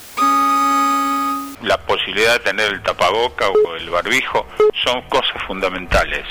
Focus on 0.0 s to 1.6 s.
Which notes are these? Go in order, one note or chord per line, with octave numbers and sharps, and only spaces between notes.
C#4 D#6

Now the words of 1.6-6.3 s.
la posibilidad de tener el tapaboca o el barbijo son cosas fundamentales,